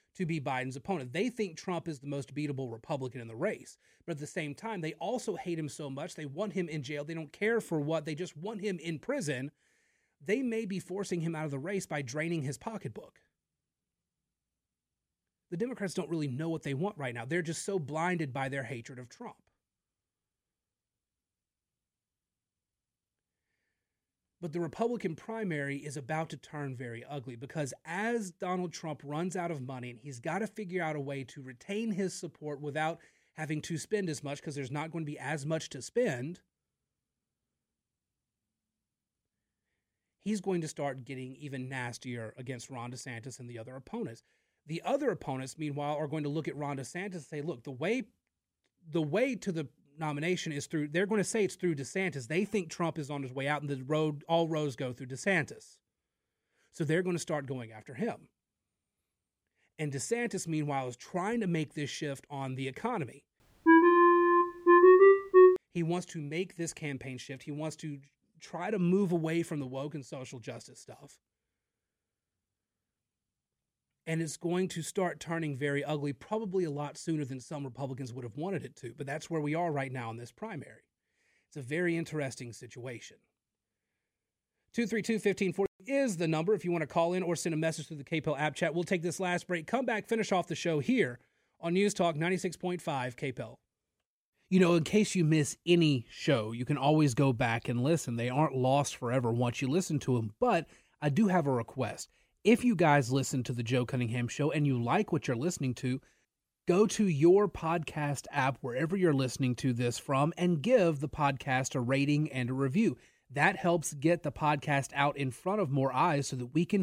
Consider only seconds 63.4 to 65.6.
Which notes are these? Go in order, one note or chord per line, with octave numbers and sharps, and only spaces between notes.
E4
F4
F4
F#4
G4
F#4